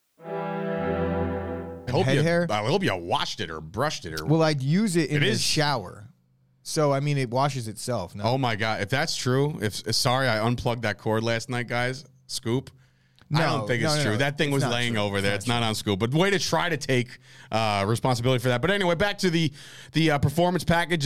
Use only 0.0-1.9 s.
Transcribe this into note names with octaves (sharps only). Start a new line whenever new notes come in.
E3 G3
F2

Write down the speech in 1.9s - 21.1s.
I hope head you. hair. I hope you washed it or brushed it or. well, I'd use it in It the is- shower. So I mean, it washes itself. No, oh my god! If that's true, if sorry, I unplugged that cord last night, guys. Scoop. I don't think it's no, no, true. no. That thing It's was laying true. over there. It's It's not on Scoop. But way to try to take uh, responsibility for that. But anyway, back to the the uh, performance package.